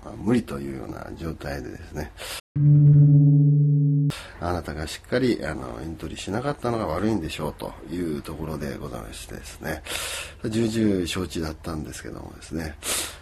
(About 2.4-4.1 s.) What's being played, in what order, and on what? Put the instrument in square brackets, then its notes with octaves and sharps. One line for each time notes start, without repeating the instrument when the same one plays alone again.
[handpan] D3
C#3
D3
D3
C#3